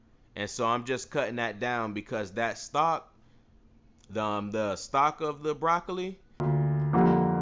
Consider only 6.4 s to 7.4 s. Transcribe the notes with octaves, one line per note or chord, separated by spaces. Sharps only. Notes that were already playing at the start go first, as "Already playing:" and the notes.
Already playing: D2 A#3 F4
F2 D3 G3 A#3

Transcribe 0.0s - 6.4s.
And so I'm just cutting that down because that stock, the um, the stalk of the broccoli,